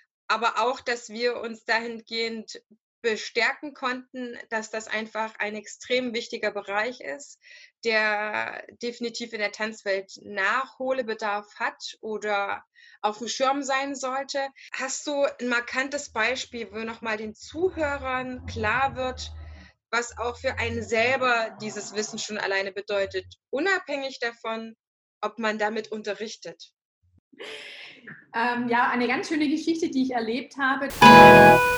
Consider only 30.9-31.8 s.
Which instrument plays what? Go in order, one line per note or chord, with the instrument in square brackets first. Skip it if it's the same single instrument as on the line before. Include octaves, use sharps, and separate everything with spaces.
[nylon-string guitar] D#2 G#3 [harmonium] B2 E3 [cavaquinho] B4 B5 [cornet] G#5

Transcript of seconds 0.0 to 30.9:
aber auch, dass wir uns dahingehend bestärken konnten, dass das einfach ein extrem wichtiger Bereich ist, der definitiv in der Tanzwelt Nachholbedarf hat oder auf dem Schirm sein sollte. Hast du ein markantes Beispiel, wo nochmal den Zuhörern klar wird, was auch für einen selber dieses Wissen schon alleine bedeutet, unabhängig davon, ob man damit unterrichtet? Ähm, ja, eine ganz schöne Geschichte, die ich erlebt habe.